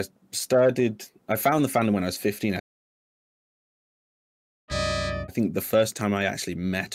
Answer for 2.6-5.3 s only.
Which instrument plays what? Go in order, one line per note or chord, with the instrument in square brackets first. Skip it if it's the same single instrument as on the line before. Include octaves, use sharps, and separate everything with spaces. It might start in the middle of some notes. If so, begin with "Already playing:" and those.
[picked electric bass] C2 F#2 [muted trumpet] E4 [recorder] D5 [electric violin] D#5